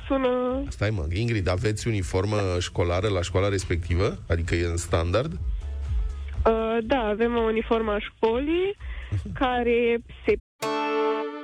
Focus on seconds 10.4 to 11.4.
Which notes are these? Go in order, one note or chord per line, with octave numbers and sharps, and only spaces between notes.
A3 D4 A4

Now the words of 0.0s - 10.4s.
Sună... Stai mă, Ingrid, aveți uniformă școlară la școala respectivă? Adică e în standard? Uh, da, avem o uniformă a școlii care se